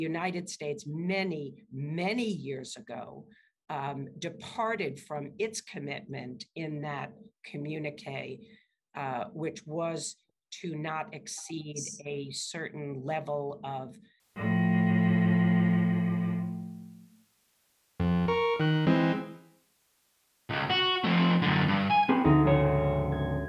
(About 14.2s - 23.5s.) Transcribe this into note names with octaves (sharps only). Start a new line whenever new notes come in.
A2 F3
F2
A#4 C#6
D#3 F#6
E3 G#3 C4
C#2
F#4
F3 A3
F#2 D3
G2
G#5
C4 G#4 B4
D2 D#4
G#2 C#3 C#5
G#6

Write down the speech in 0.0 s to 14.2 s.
United States, many, many years ago, um, departed from its commitment in that communique, uh, which was to not exceed a certain level of